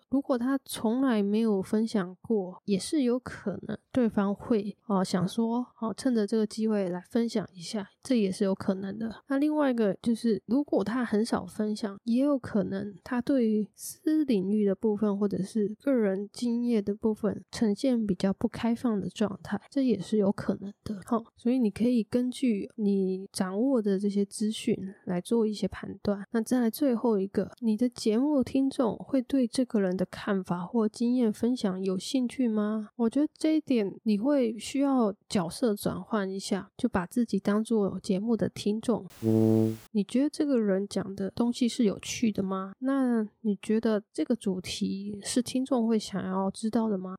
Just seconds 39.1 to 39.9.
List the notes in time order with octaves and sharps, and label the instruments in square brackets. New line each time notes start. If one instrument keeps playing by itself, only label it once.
[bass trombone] A2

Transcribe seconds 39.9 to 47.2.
你觉得这个人讲的东西是有趣的吗？那你觉得这个主题是听众会想要知道的吗？